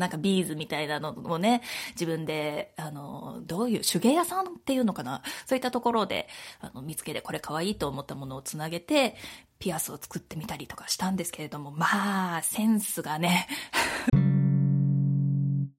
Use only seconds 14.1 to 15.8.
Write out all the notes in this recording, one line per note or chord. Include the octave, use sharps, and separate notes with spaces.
C#3 F#3 G3